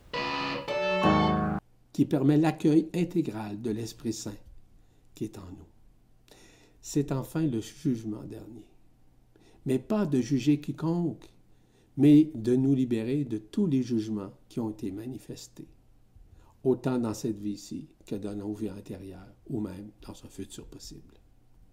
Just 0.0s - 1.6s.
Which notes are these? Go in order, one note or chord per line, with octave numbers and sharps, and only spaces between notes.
C#3 B4
F#3 A4 D5
D#2 G#2 F#4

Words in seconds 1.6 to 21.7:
qui permet l'accueil intégral de l'Esprit Saint qui est en nous. C'est enfin le jugement dernier. Mais pas de juger quiconque, mais de nous libérer de tous les jugements qui ont été manifestés, autant dans cette vie-ci que dans nos vies antérieures ou même dans un futur possible.